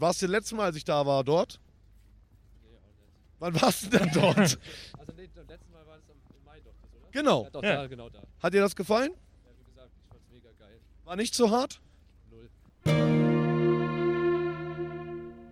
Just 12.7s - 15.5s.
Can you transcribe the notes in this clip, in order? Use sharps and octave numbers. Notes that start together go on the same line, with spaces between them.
D#2 D#3 A#3 F4 D5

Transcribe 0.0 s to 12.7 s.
Warst du das letzte Mal, als ich da war, dort? Nee, auch nicht. Wann warst du denn dort? Also nee, das letzte Mal war das am, im Mai doch, oder? Genau. Ja, doch, Ja. da, genau da. Hat dir das gefallen? Ja, wie gesagt, ich fand's mega geil. War nicht so hart? Null.